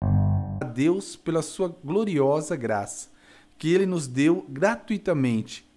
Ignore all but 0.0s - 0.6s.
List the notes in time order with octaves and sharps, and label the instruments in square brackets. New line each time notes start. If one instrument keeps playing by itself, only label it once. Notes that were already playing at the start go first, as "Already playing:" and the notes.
[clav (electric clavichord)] G1